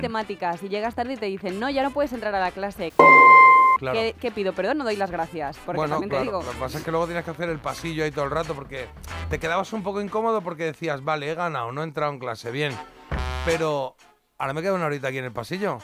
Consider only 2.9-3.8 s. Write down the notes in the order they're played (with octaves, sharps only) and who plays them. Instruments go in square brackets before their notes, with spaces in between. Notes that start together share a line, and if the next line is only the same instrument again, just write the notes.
[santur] C6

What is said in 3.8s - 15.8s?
Claro. ¿Qué, qué pido? Perdón, no doy las gracias. Porque bueno, también claro, te digo. lo que pasa es que luego tienes que hacer el pasillo ahí todo el rato porque te quedabas un poco incómodo porque decías, vale, he ganado, no he entrado en clase, bien. Pero ahora me quedo una horita aquí en el pasillo.